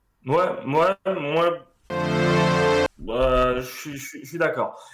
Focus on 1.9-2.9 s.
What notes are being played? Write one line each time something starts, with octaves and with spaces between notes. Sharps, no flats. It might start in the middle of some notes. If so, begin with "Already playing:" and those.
Already playing: F2 D3 F3 A3 C5
A4
F2 D3 A3 C5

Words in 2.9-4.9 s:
euh, je, suis d'accord.